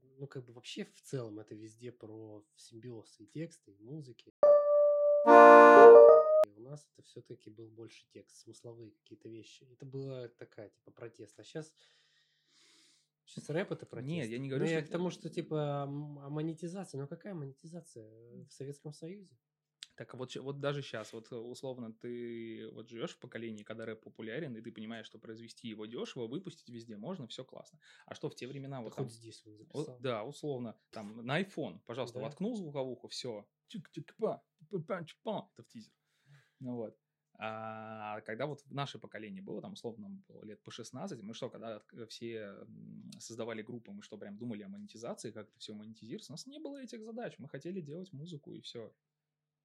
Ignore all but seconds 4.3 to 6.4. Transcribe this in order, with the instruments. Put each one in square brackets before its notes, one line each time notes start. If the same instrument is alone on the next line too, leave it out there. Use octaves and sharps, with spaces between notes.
[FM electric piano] D5
[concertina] A#3 D4 F4
[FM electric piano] G#4
A#4
D5
D#5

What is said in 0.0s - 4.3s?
ну, как бы вообще в целом это везде про симбиоз и текста, и музыки.